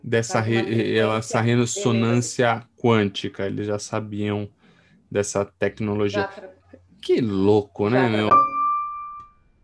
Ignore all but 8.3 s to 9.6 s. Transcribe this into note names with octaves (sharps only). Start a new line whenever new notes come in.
D6